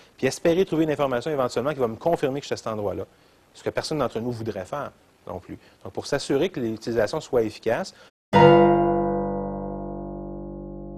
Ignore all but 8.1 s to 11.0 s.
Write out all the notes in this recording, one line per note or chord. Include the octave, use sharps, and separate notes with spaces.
G1 B4 F5 A#5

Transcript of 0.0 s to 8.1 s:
puis espérer trouver une information éventuellement qui va me confirmer que je suis à cet endroit-là. Ce que personne d'entre nous voudrait faire non plus. Donc, pour s'assurer que l'utilisation soit efficace,